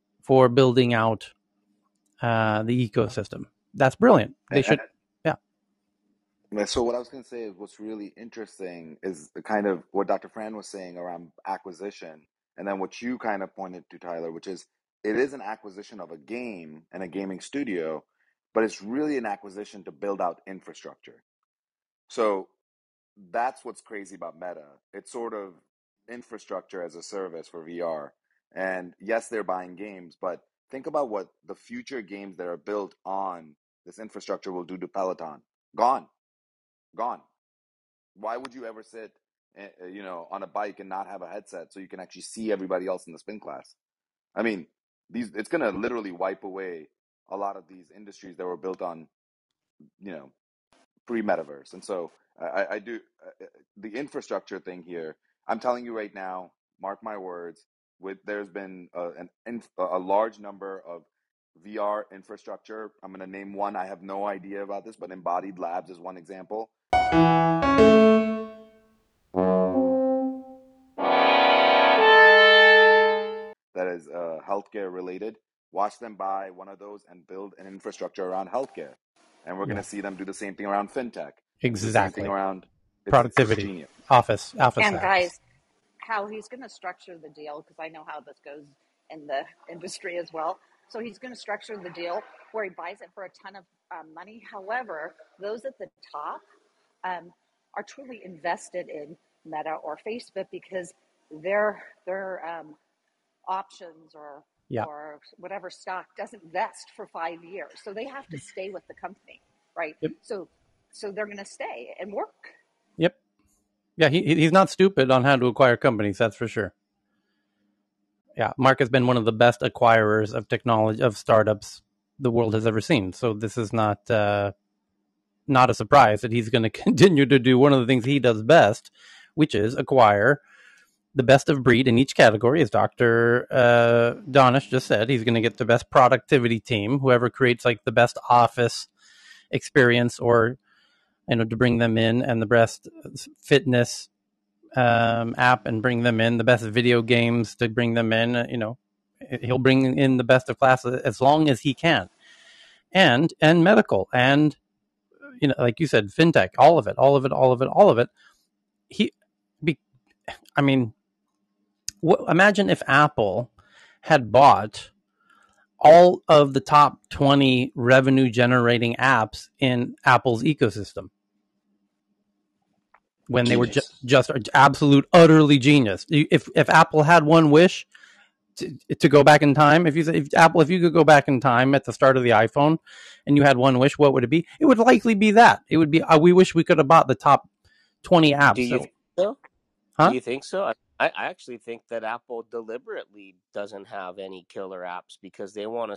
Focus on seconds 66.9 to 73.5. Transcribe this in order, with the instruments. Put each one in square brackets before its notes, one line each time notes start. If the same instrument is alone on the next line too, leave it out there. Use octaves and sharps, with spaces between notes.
[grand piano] F#5
E3
C#4
A3
[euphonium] F#2
C4
[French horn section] D#3 F3 G3 A3 B3 C#4
G#3 A4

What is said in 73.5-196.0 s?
that is uh, healthcare related. Watch them buy one of those and build an infrastructure around healthcare, and we're going to see them do the same thing around fintech and do the same thing exactly. around. It's it's Productivity, office, office And apps. guys, how he's going to structure the deal, because I know how this goes in the industry as well. So he's going to structure the deal where he buys it for a ton of um, money. However, those at the top um, are truly invested in Meta or Facebook because their their um, options or Yeah. or whatever stock doesn't vest for five years, so they have to stay with the company, right? Yep. So so they're going to stay and work. Yep. Yeah. He he's not stupid on how to acquire companies. That's for sure. Yeah. Mark has been one of the best acquirers of technology of startups the world has ever seen. So this is not uh, not a surprise that he's going to continue to do one of the things he does best, which is acquire the best of breed in each category. As Doctor uh, Danish just said, he's going to get the best productivity team, whoever creates like the best office experience or you know to bring them in and the best fitness um, app and bring them in the best video games to bring them in you know he'll bring in the best of class as long as he can and and medical and you know like you said fintech all of it all of it all of it all of it he be, i mean imagine if apple had bought all of the top 20 revenue generating apps in apple's ecosystem when they were ju- just absolute utterly genius if if apple had one wish to, to go back in time if you say if apple if you could go back in time at the start of the iphone and you had one wish what would it be it would likely be that it would be uh, we wish we could have bought the top 20 apps. Do you so, think so? huh Do you think so? I, I actually think that Apple deliberately doesn't have any killer apps because they want to